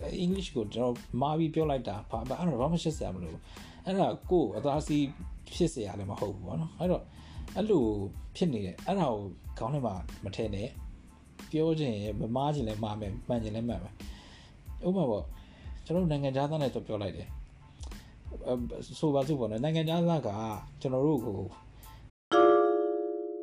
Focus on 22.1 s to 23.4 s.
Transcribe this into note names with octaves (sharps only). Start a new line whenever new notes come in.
E4 F4 G#4 D5 F5 D6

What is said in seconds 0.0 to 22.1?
English ကိုကျွန်တော်မာပြီးပြောလိုက်တာဘာအဲ့တော့ဘာမှရှက်စရာမလို အဲ့ဒါကိုအသားစီးဖြစ်စရာလည်းမဟုတ်ဘူးပေါ့နော်အဲ့တော့အဲ့လိုဖြစ်နေတယ်အဲ့ဒါကိုခေါင်းထဲမှာမထည့်နဲ့ပြောခြင်းမမားခြင်းလည်းမာမယ်မှန်ခြင်းလည်းမှန်မယ်ဥပမာပေါ့ကျွန်တော်နိုင်ငံသားနဲ့တော့ပြောလိုက်တယ်ဆိုပါစို့ပေါ့နော်နိုင်ငံသားကကျွန်တော်တို့ကိုဟို